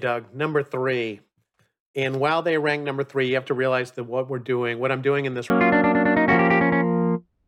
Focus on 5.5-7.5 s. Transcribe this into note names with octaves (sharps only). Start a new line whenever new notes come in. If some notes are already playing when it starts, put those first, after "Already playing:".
Already playing: F#3 A#3 C#4
F4
D4
D4
D4
D4
D#4
F3 A#3 C#4 F#4
G4
G4
C#4
C#4